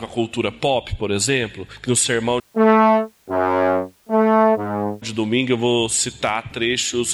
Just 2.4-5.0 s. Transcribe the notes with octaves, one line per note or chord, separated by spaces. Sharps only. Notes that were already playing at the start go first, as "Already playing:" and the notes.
A3
F#2
A3
G#2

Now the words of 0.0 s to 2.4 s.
com a cultura pop, por exemplo, que no sermão